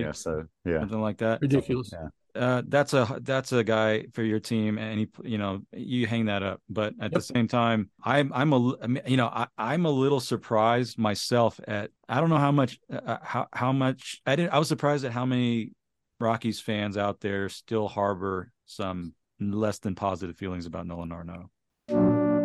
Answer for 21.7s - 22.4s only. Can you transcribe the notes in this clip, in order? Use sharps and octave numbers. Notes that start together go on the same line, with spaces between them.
A#2 F#3 D4